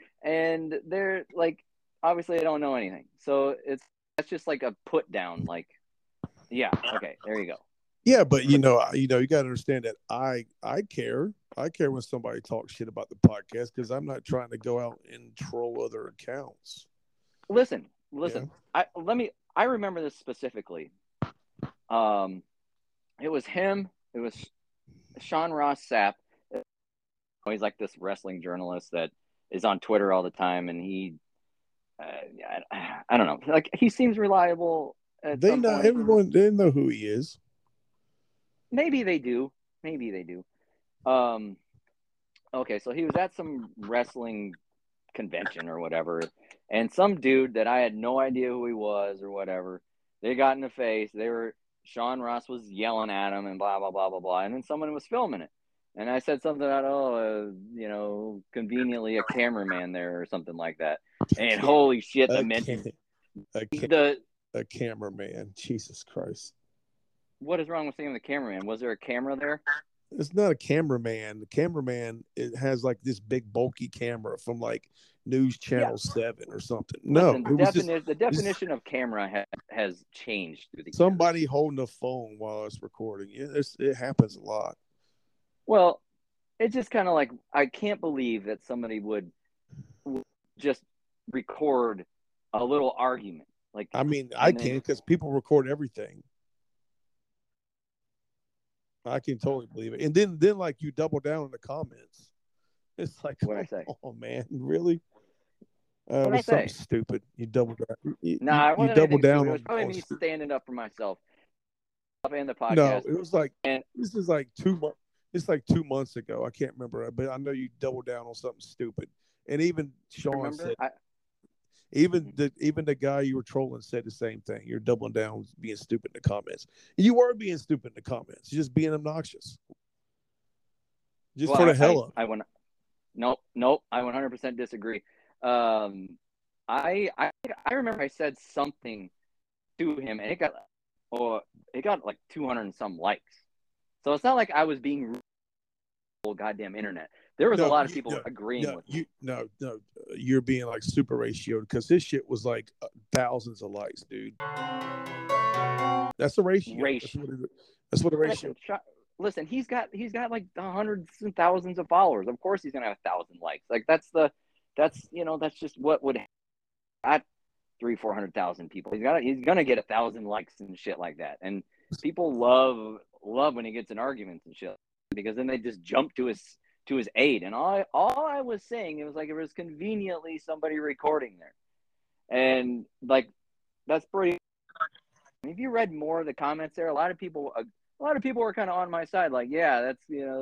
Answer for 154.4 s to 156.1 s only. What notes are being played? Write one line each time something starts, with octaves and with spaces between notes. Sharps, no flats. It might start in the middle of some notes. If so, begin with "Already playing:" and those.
Already playing: D3 C#5
C4
E3
E3
A3 C#5
B2
C4